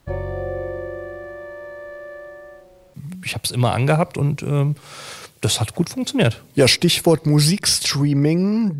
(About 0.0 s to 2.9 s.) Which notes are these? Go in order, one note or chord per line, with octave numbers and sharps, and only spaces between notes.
F#1 F3 F#3 C#5 D5